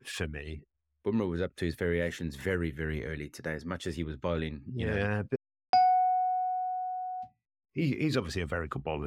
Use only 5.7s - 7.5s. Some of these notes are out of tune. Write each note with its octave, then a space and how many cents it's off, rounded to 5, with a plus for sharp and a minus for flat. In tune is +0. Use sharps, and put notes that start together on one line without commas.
F#5 -5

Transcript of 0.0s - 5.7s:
for me, Bumrah was up to his variations very, very early today, as much as he was bowling. You know, yeah, but